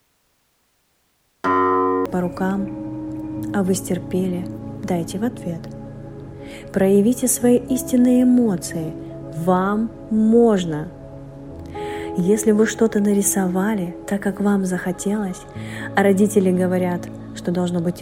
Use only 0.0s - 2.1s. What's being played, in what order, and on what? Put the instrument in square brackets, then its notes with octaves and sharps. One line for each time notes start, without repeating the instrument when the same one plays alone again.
[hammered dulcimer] F#2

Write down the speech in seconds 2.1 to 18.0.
по рукам, а вы стерпели, дайте в ответ– Проявите свои истинные эмоции. Вам можно. Если вы что-то нарисовали так, как вам захотелось, а родители говорят, что должно быть